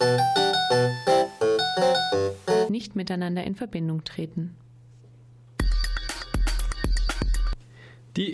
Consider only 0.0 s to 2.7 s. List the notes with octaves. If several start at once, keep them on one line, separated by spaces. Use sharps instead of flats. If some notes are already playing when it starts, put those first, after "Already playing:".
B2 A5
G5
G3 D4 F#5
F#5
B2 A5
G3 C4 E4
A2
F#5
F#3 C4
F#5
G2
F#3 A3